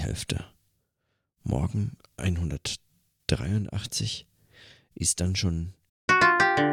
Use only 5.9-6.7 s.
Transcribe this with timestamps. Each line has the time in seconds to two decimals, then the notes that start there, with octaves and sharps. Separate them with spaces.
6.09 F#4
6.21 F4
6.40 G4
6.57 D3